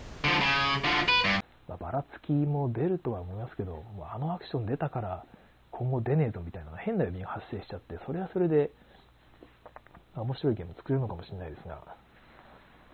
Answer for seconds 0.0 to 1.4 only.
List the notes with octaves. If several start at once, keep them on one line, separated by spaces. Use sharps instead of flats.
D3 F3
C#3
D3 F3
B4
G2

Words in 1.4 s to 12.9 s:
まあ、ばらつきも出るとは思いますけど、もうあのアクション出たから今後出ねえとみたいな変な読みが発生しちゃって、それはそれで面白いゲーム作れるのかもしれないですが、